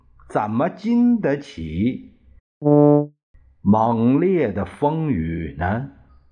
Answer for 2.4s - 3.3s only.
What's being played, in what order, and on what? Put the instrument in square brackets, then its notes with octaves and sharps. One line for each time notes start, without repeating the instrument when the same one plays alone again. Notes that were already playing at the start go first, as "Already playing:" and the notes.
[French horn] D3